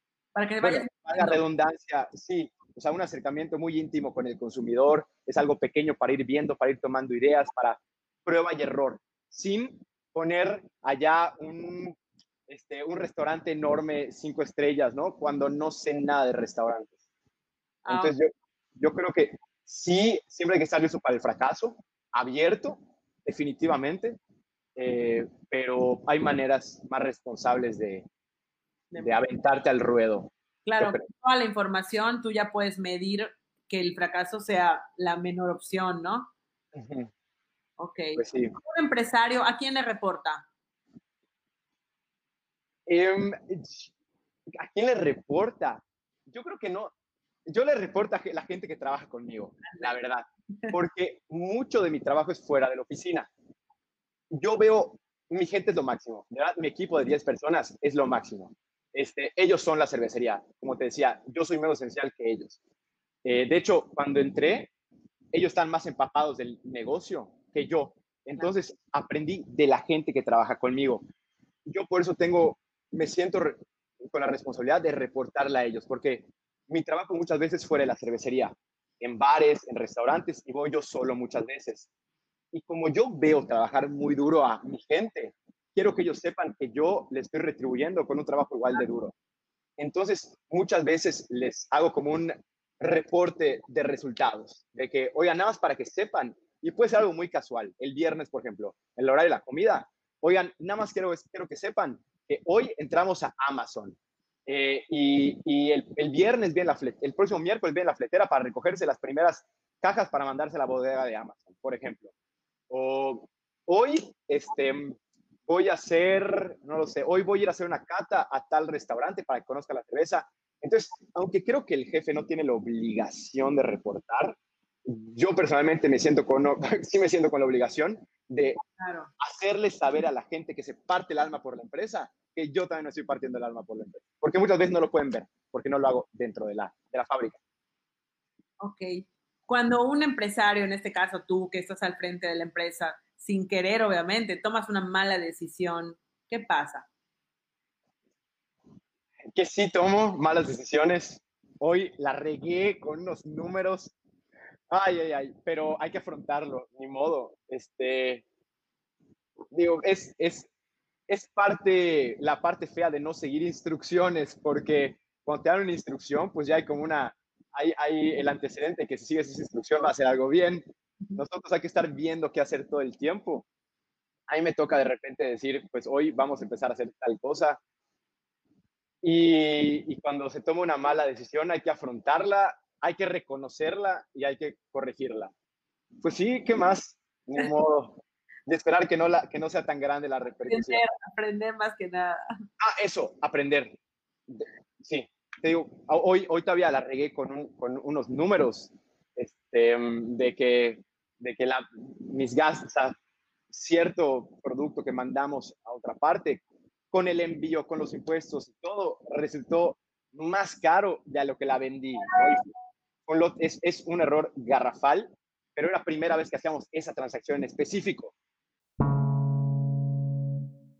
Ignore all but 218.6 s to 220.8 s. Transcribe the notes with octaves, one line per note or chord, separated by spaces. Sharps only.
C#3 A3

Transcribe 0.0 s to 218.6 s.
Para que vaya. la redundancia, sí, o sea, un acercamiento muy íntimo con el consumidor, es algo pequeño para ir viendo, para ir tomando ideas, para prueba y error, sin poner allá un, este, un restaurante enorme, cinco estrellas, ¿no? Cuando no sé nada de restaurantes. Ah, Entonces, yo, creo que sí, siempre hay que estar listo para el fracaso, abierto, definitivamente, eh, pero hay maneras más responsables de, de aventarte al ruedo. Claro, toda la información tú ya puedes medir que el fracaso sea la menor opción, ¿no? Ok. Pues Un empresario, ¿a quién le reporta? Em, ¿A quién le reporta? Yo creo que no. Yo le reporto a la gente que trabaja conmigo, la verdad, porque mucho de mi trabajo es fuera de la oficina. Yo veo, mi gente es lo máximo, ¿verdad? Mi equipo de 10 personas es lo máximo. Este, ellos son la cervecería. Como te decía, yo soy menos esencial que ellos. Eh, de hecho, cuando entré, ellos están más empapados del negocio que yo. Entonces aprendí de la gente que trabaja conmigo. Yo por eso tengo, me siento con la responsabilidad de reportarla a ellos, porque mi trabajo muchas veces fuera de la cervecería, en bares, en restaurantes, y voy yo solo muchas veces. Y como yo veo trabajar muy duro a mi gente, quiero que ellos sepan que yo les estoy retribuyendo con un trabajo igual de duro. Entonces, muchas veces les hago como un reporte de resultados, de que, oigan, nada más para que sepan, y puede ser algo muy casual. El viernes, por ejemplo, en la hora de la comida. Oigan, nada más quiero, quiero que sepan que hoy entramos a Amazon. Eh, y, el, viernes viene la el próximo miércoles viene la fletera para recogerse las primeras cajas para mandarse a la bodega de Amazon, por ejemplo. O hoy este, voy a hacer, no lo sé, hoy voy a ir a hacer una cata a tal restaurante para que conozca la cerveza. Entonces, aunque creo que el jefe no tiene la obligación de reportar, yo personalmente me siento con, sí me siento con la obligación de hacerle saber a la gente que se parte el alma por la empresa, que yo también estoy partiendo el alma por la empresa. Porque muchas veces no lo pueden ver, porque no lo hago dentro de la, de la fábrica. Ok. Cuando un empresario, en este caso tú, que estás al frente de la empresa, sin querer, obviamente, tomas una mala decisión, ¿qué pasa? Que sí tomo malas decisiones. Hoy la regué con unos números. Ay, ay, ay, pero hay que afrontarlo, ni modo. Este, digo, es, es, es parte, la parte fea de no seguir instrucciones, porque cuando te dan una instrucción, pues ya hay como una, hay, hay el antecedente que si sigues esa instrucción va a hacer algo bien. Nosotros hay que estar viendo qué hacer todo el tiempo. A mí me toca de repente decir, pues hoy vamos a empezar a hacer tal cosa. Y, y cuando se toma una mala decisión hay que afrontarla, hay que reconocerla y hay que corregirla. Pues sí, ¿qué más? Ni modo de esperar que no, la, que no sea tan grande la repercusión. Aprender, aprender más que nada. Ah, eso, aprender. Sí, te digo, hoy, hoy todavía la regué con, un, con unos números este, de que, de que la, mis gastos, cierto producto que mandamos a otra parte, con el envío, con los impuestos y todo, resultó más caro de lo que la vendí. Con lo, es, es un error garrafal, pero era la primera vez que hacíamos esa transacción en específico